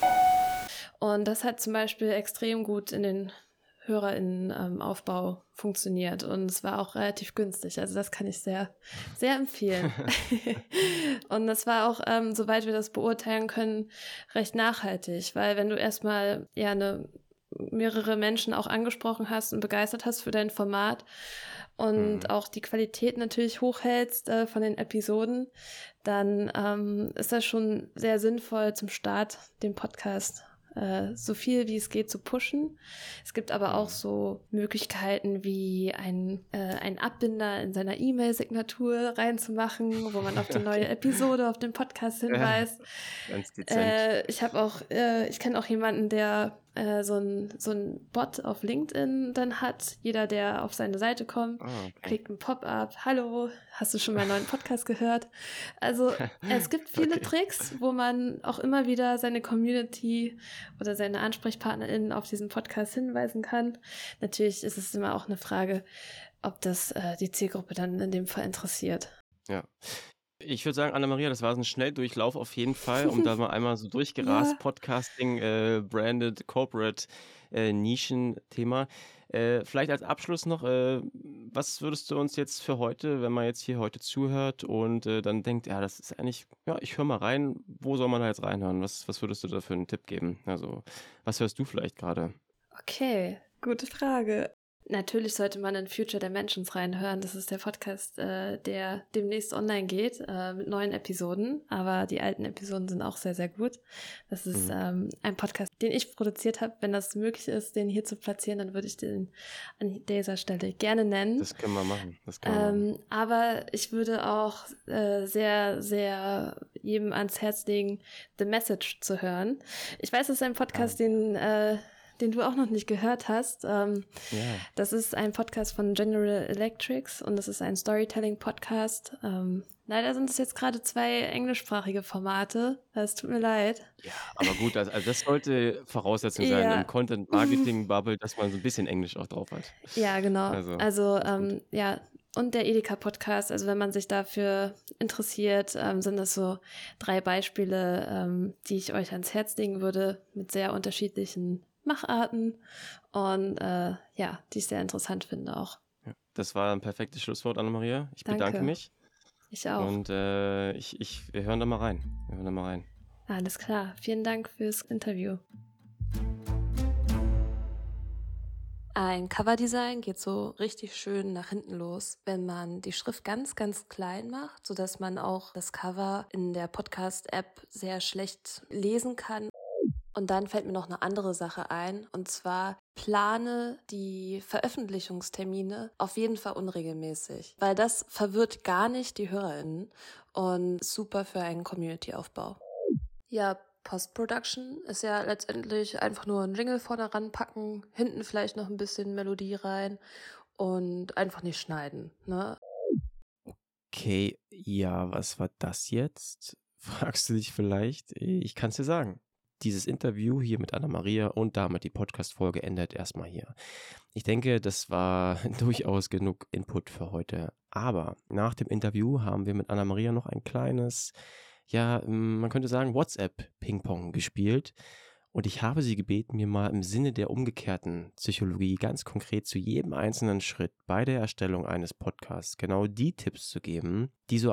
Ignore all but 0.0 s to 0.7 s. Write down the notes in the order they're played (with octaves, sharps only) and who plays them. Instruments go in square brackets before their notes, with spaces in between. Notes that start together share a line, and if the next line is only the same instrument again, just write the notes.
[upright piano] F#5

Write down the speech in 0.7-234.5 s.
Und das hat zum Beispiel extrem gut in den HörerInnen-Aufbau ähm, funktioniert und es war auch relativ günstig. Also das kann ich sehr, sehr empfehlen. und das war auch, ähm, soweit wir das beurteilen können, recht nachhaltig, weil wenn du erstmal ja eine mehrere Menschen auch angesprochen hast und begeistert hast für dein Format und mhm. auch die Qualität natürlich hochhältst äh, von den Episoden, dann ähm, ist das schon sehr sinnvoll zum Start, den Podcast äh, so viel wie es geht zu pushen. Es gibt aber auch so Möglichkeiten wie ein, äh, ein Abbinder in seiner E-Mail-Signatur reinzumachen, wo man auf die neue Episode, auf den Podcast hinweist. Ja, ganz dezent. Äh, ich habe auch, äh, ich kenne auch jemanden, der äh, so ein, so ein Bot auf LinkedIn dann hat. Jeder, der auf seine Seite kommt, oh, okay. kriegt ein Pop-up. Hallo, hast du schon meinen neuen Podcast gehört? Also es gibt viele okay. Tricks, wo man auch immer wieder seine Community oder seine AnsprechpartnerInnen auf diesen Podcast hinweisen kann. Natürlich ist es immer auch eine Frage, ob das äh, die Zielgruppe dann in dem Fall interessiert. Ja. Ich würde sagen, Anna-Maria, das war ein Schnelldurchlauf auf jeden Fall, um da mal einmal so durchgerast, ja. Podcasting, äh, Branded, Corporate, äh, Nischen-Thema. Äh, vielleicht als Abschluss noch, äh, was würdest du uns jetzt für heute, wenn man jetzt hier heute zuhört und äh, dann denkt, ja, das ist eigentlich, ja, ich höre mal rein, wo soll man da jetzt reinhören? Was, was würdest du da für einen Tipp geben? Also, was hörst du vielleicht gerade? Okay, gute Frage. Natürlich sollte man in Future Dimensions reinhören. Das ist der Podcast, äh, der demnächst online geht äh, mit neuen Episoden. Aber die alten Episoden sind auch sehr, sehr gut. Das ist mhm. ähm, ein Podcast, den ich produziert habe. Wenn das möglich ist, den hier zu platzieren, dann würde ich den an dieser Stelle gerne nennen. Das können wir machen. Das können wir ähm, machen. Aber ich würde auch äh, sehr, sehr jedem ans Herz legen, The Message zu hören. Ich weiß, es ist ein Podcast, ah. den äh, den du auch noch nicht gehört hast. Ähm, ja. Das ist ein Podcast von General Electrics und das ist ein Storytelling-Podcast. Ähm, leider sind es jetzt gerade zwei englischsprachige Formate. Es tut mir leid. Ja, aber gut, also, also das sollte Voraussetzung sein ja. im Content-Marketing-Bubble, dass man so ein bisschen Englisch auch drauf hat. Ja, genau. Also, also ähm, ja, und der Edeka-Podcast, also wenn man sich dafür interessiert, ähm, sind das so drei Beispiele, ähm, die ich euch ans Herz legen würde, mit sehr unterschiedlichen Macharten und äh, ja, die ich sehr interessant finde auch. Das war ein perfektes Schlusswort, Anna-Maria. Ich Danke. bedanke mich. Ich auch. Und äh, ich, ich, wir hören da mal rein. Wir hören da mal rein. Alles klar. Vielen Dank fürs Interview. Ein Coverdesign geht so richtig schön nach hinten los, wenn man die Schrift ganz, ganz klein macht, sodass man auch das Cover in der Podcast-App sehr schlecht lesen kann. Und dann fällt mir noch eine andere Sache ein, und zwar plane die Veröffentlichungstermine auf jeden Fall unregelmäßig, weil das verwirrt gar nicht die HörerInnen und super für einen Community-Aufbau. Ja, Post-Production ist ja letztendlich einfach nur ein Jingle vorne ranpacken, hinten vielleicht noch ein bisschen Melodie rein und einfach nicht schneiden, ne? Okay, ja, was war das jetzt? Fragst du dich vielleicht? Ich kann es dir sagen dieses Interview hier mit Anna-Maria und damit die Podcast-Folge endet erstmal hier. Ich denke, das war durchaus genug Input für heute. Aber nach dem Interview haben wir mit Anna-Maria noch ein kleines, ja, man könnte sagen, WhatsApp-Ping-Pong gespielt. Und ich habe sie gebeten, mir mal im Sinne der umgekehrten Psychologie ganz konkret zu jedem einzelnen Schritt bei der Erstellung eines Podcasts genau die Tipps zu geben, die so